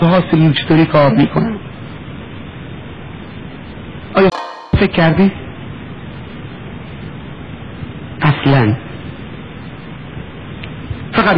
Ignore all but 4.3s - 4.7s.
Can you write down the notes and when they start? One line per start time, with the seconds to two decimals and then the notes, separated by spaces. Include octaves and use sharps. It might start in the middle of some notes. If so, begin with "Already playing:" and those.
4.32 F3
4.35 E4
4.38 D#4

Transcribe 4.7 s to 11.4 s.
فکر کردی؟ اصلا. فقط